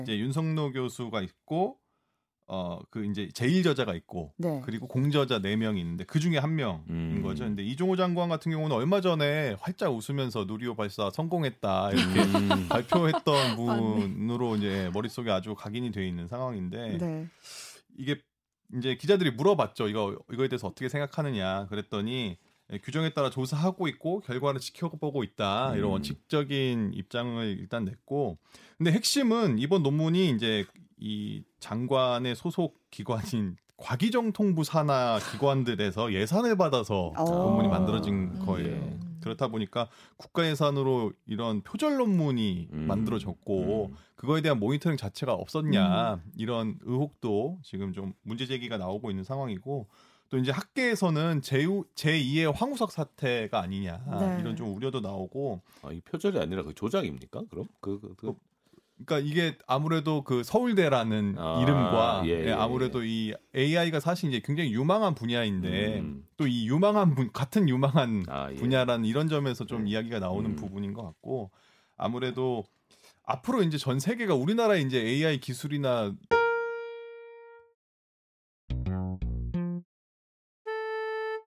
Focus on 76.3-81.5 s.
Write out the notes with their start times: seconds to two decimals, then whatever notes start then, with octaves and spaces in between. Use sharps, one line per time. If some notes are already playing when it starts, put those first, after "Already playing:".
76.31 A#4
78.70 B1
78.86 F#2
79.22 A#1
79.54 F3
80.67 A4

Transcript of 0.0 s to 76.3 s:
이제 윤석노 교수가 있고 어 그 이제 제1저자가 있고 네. 그리고 공저자 네 명이 있는데 그 중에 한 명인 음. 거죠. 근데 이종호 장관 같은 경우는 얼마 전에 활짝 웃으면서 누리호 발사 성공했다 이렇게 음. 발표했던 분으로 이제 머릿속에 아주 각인이 돼 있는 상황인데 네. 이게 이제 기자들이 물어봤죠. 이거 이거에 대해서 어떻게 생각하느냐. 그랬더니 예, 규정에 따라 조사하고 있고 결과를 지켜보고 있다. 이런 음. 원칙적인 입장을 일단 냈고 근데 핵심은 이번 논문이 이제 이 장관의 소속 기관인 과기정통부 산하 기관들에서 예산을 받아서 어. 논문이 만들어진 음. 거예요. 예. 그렇다 보니까 국가 예산으로 이런 표절 논문이 음. 만들어졌고 음. 그거에 대한 모니터링 자체가 없었냐 이런 의혹도 지금 좀 문제 제기가 나오고 있는 상황이고 또 이제 학계에서는 제2, 제2의 황우석 사태가 아니냐 네. 이런 좀 우려도 나오고 아, 이 표절이 아니라 그 조작입니까? 그럼 그, 그, 그 그러니까 이게 아무래도 그 서울대라는 아, 이름과 예, 예, 예, 아무래도 이 AI가 사실 이제 굉장히 유망한 분야인데 음. 또이 유망한 분 같은 유망한 아, 예. 분야라는 이런 점에서 좀 네. 이야기가 나오는 음. 부분인 것 같고 아무래도 앞으로 이제 전 세계가 우리나라의 이제 AI 기술이나